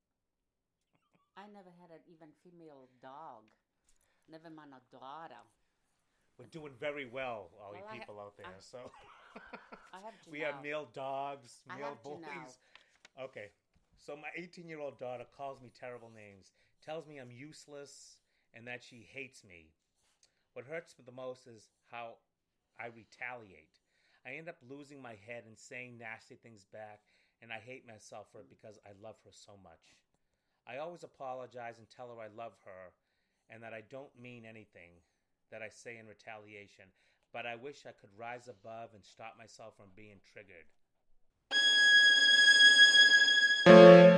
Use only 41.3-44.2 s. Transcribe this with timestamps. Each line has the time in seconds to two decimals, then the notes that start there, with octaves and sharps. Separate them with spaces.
41.52 G#6
43.66 F3 A3 C#5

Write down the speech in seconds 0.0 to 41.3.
I never had an even female dog. Never mind a daughter. We're doing very well, all you Well, ha- people out there. I- so have we have male dogs, male boys. Okay. So my 18 year old daughter calls me terrible names, tells me I'm useless, and that she hates me. What hurts me the most is how I retaliate. I end up losing my head and saying nasty things back, and I hate myself for it because I love her so much. I always apologize and tell her I love her and that I don't mean anything that I say in retaliation, but I wish I could rise above and stop myself from being triggered.